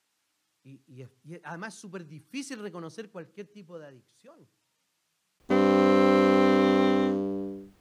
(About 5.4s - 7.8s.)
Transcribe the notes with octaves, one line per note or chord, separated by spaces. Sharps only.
G2 C4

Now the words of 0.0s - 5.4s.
Y, además es súper difícil reconocer cualquier tipo de adicción.